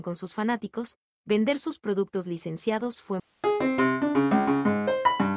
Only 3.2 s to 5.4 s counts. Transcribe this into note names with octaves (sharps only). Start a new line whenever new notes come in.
G#4
C4
C3
D4
C#3
C#2
C#3
G#2
C5
B5
G2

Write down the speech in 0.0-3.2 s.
con sus fanáticos, vender sus productos licenciados fue